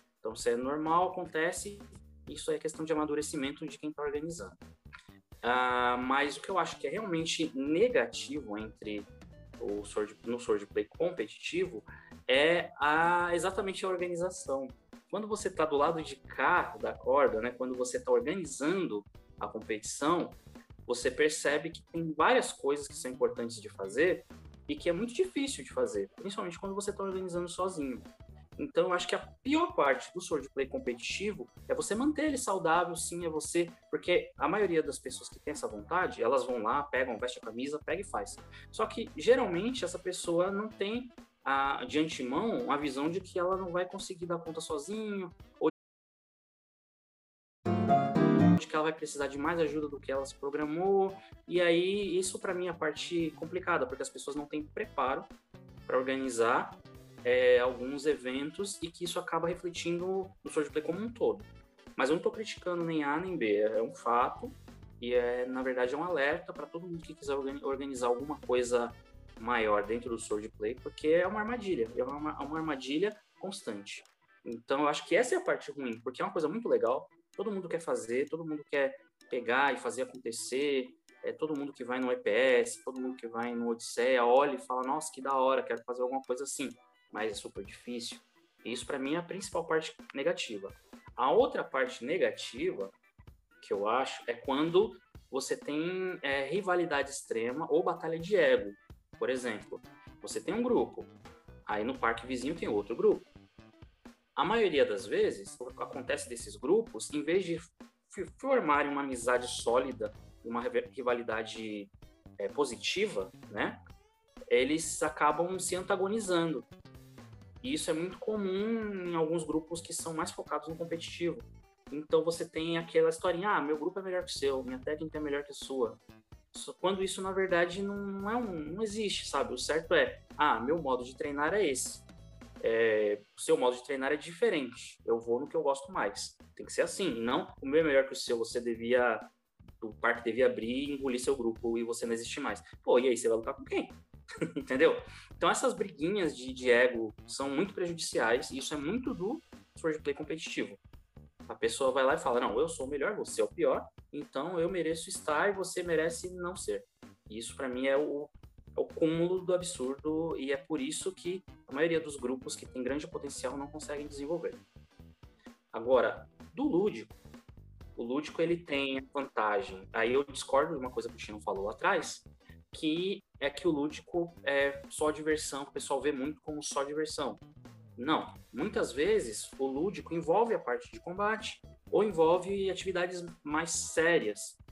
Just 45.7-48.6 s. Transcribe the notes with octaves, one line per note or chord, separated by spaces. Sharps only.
G#2 F#3 A3 F4
C#3 G#3 C#4 F5
D#3 G3 A#3 C4 D4 E4
G#2 F3 D4 F4 D#5